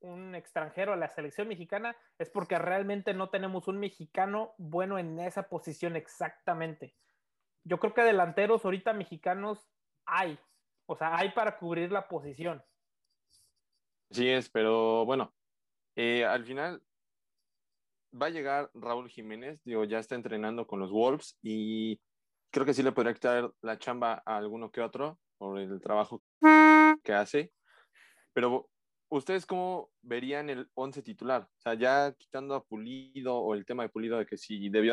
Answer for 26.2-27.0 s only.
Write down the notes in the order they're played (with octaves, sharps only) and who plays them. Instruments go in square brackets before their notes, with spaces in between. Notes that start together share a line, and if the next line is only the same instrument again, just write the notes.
[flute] D#4